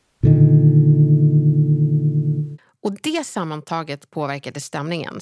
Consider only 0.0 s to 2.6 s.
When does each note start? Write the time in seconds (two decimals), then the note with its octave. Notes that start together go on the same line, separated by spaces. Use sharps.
0.23 A#2 D3 D#3